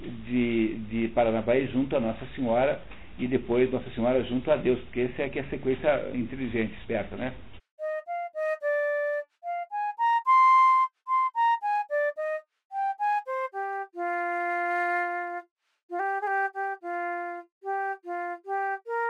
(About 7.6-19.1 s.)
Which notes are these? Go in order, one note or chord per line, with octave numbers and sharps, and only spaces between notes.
D#5
F5
D#5
D5
F5
G#5
A#5
C6
C6
A#5
G#5
D5
D#5
G5
G#5
C5
G4
F4
F4
G4
G#4
G4
G4
F4
G4
F4
G4
A#4